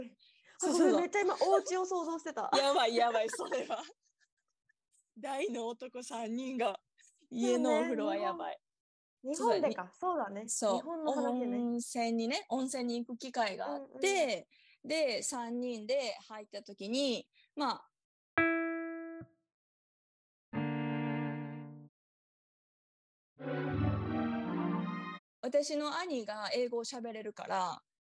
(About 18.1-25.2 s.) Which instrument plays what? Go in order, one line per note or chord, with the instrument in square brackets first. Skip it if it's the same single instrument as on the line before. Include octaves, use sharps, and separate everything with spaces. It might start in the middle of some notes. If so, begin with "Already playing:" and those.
[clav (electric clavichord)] E4
[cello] D3 A#3
[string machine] D3 C4 C#4 F#4 B4
E2 G#2 D4 F#4 E6
A#3 D#4 E5 G5
F3 G3 A#3 D4 F4
C6 D#6 A#6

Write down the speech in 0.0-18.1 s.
そうそうそう。ごめっちゃ今お家を想像してた。やばいやばいそれは。大の男3人が 家のお風呂はやばい、日本でか、そうだね。そう。日本の話ね。温泉にね温泉に行く機会があって、で3人で入った時にまあ